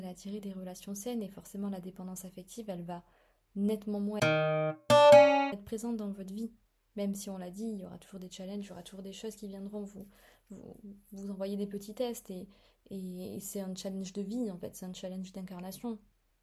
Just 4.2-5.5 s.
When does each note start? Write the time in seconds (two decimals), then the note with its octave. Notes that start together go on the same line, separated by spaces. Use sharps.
4.22 D#3
4.90 D4
5.12 C#4